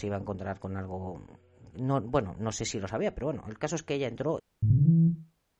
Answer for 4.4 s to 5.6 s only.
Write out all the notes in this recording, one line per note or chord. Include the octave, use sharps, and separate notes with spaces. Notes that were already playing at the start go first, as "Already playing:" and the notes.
A2
C3
D3
E3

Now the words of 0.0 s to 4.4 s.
se iba a encontrar con algo. No, bueno, no sé si lo sabía, pero bueno, el caso es que ella entró